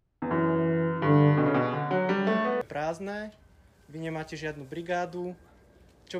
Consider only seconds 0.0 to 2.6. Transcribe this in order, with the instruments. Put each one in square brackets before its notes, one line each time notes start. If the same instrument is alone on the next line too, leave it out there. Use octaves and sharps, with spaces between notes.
[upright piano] E2
[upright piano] F#2 [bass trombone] E3
[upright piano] G2 [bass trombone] D3
[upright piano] B2
C#3
B2
D3
F#3
G3
A3
B3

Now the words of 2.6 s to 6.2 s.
je prázdne, vy nemáte žiadnu brigádu, čo